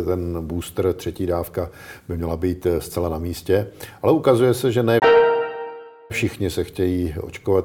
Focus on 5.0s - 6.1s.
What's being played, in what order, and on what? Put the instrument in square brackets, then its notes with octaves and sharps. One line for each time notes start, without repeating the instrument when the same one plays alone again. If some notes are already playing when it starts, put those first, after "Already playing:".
[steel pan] A#4 E5 G5 A#5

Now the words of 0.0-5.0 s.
ten booster, třetí dávka, by měla být eh, zcela na místě. Ale ukazuje se, že ne